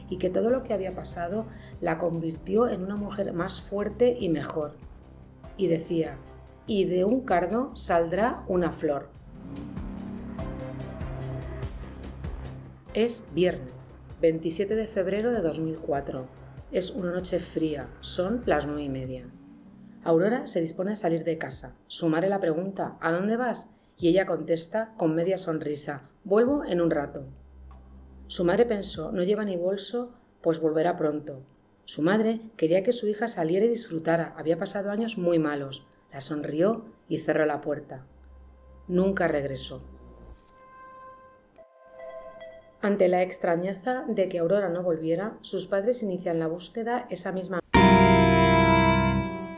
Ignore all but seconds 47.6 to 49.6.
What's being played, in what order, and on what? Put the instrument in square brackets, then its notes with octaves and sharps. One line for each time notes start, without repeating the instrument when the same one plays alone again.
[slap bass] C2 G2 [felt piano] F#3 G3 [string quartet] E4 [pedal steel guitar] F4 A#4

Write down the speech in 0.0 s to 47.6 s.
y que todo lo que había pasado la convirtió en una mujer más fuerte y mejor. Y decía, y de un cardo saldrá una flor. Es viernes, 27 de febrero de 2004. Es una noche fría, son las nueve y media. Aurora se dispone a salir de casa. Su madre la pregunta, ¿a dónde vas? Y ella contesta con media sonrisa, vuelvo en un rato. Su madre pensó, no lleva ni bolso, pues volverá pronto. Su madre quería que su hija saliera y disfrutara, había pasado años muy malos. La sonrió y cerró la puerta. Nunca regresó. Ante la extrañeza de que Aurora no volviera, sus padres inician la búsqueda esa misma